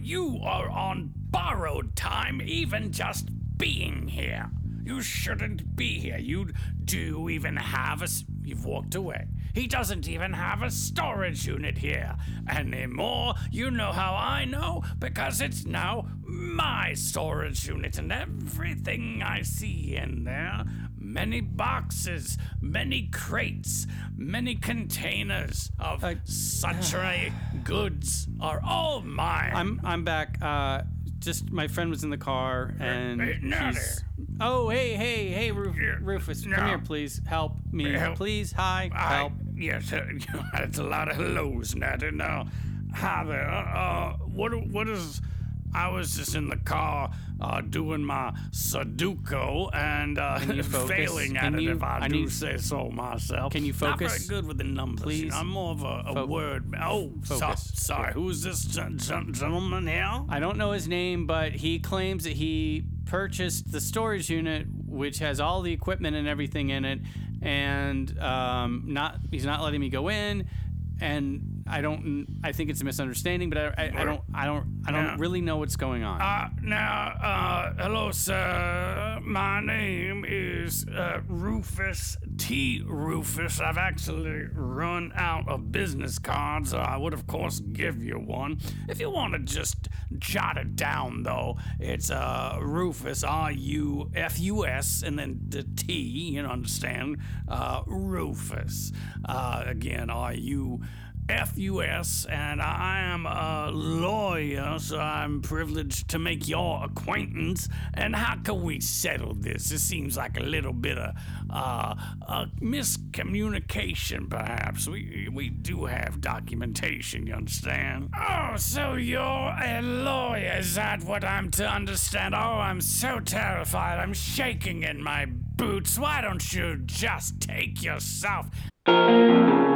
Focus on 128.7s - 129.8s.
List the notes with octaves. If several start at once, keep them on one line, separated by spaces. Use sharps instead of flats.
F3 A#4
A#3
F2
C#3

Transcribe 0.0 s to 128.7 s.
You are on borrowed time, even just being here. You shouldn't be here. You do even have a. You've walked away. He doesn't even have a storage unit here anymore. You know how I know? Because it's now my storage unit and everything I see in there many boxes, many crates, many containers of Uh, such goods are all mine. I'm I'm back. Uh, just my friend was in the car, and hey, he's. Oh hey hey hey Ruf- Yeah, Rufus, no. come here please. Help me, Help. please. Hi, I- help. Yes, uh, that's a lot of hellos, Natty. Now, hi there. Uh, what what is? I was just in the car uh, doing my Sudoku and uh, failing at Can it, you- if I, I do need- say so myself. Can you Not focus? very good with the numbers. you Please? know, I'm more of a, a Fo- word. Oh, so, sorry. Who's this gen- gen- gentleman here? I don't know his name, but he claims that he purchased the storage unit, which has all the equipment and everything in it, and um, not he's not letting me go in. And I don't. I think it's a misunderstanding, but I, I, I don't. I don't. I don't Yeah. really know what's going on. Uh, now, uh, hello, sir. My name is uh, Rufus T. Rufus. I've actually run out of business cards. I would, of course, give you one. If you want to just jot it down, though, it's uh, Rufus, R U F U S, and then the T, you know, understand? Uh, Rufus. Uh, again, R U. FUS, and I am a lawyer, so I'm privileged to make your acquaintance. And how can we settle this? It seems like a little bit of uh, a miscommunication, perhaps. We we do have documentation, you understand? Oh, so you're a lawyer? Is that what I'm to understand? Oh, I'm so terrified. I'm shaking in my boots. Why don't you just take yourself